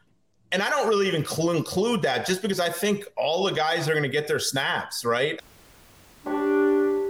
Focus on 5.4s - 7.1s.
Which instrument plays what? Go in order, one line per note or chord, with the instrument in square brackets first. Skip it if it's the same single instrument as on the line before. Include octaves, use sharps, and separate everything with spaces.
[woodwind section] D4 [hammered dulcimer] G4 C#5